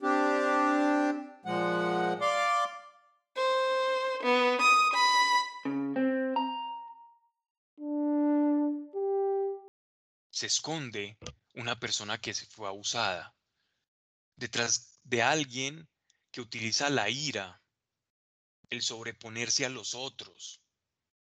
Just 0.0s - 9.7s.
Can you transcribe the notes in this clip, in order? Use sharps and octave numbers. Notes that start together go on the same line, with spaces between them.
C4 D4 G4
A#2 F3 G#3 F#5
D5 F5 C6 D6
C5
B3
D#6
B5
C#3
C4
A#5
D4
G4